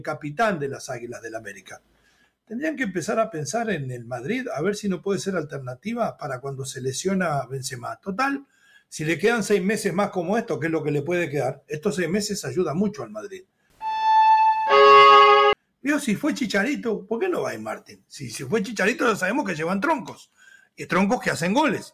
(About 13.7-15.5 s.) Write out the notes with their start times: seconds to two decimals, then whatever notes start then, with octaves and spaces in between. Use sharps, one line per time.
13.83 A5
14.68 G#4 C#5